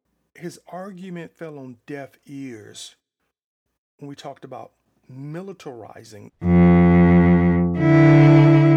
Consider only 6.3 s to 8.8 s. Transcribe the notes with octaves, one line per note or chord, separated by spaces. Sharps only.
F2
D3 E4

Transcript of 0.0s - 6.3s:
his argument fell on deaf ears when we talked about militarizing